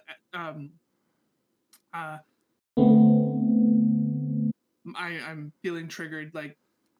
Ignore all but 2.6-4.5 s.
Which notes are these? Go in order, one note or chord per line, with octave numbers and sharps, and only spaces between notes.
D3 A3 B3 C4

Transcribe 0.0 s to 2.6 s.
um uh